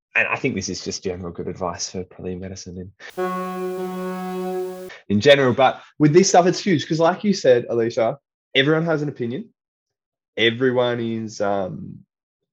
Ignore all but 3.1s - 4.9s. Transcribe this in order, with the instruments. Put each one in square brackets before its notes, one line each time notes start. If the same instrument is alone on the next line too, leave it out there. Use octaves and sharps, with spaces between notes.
[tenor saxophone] F#3
F#3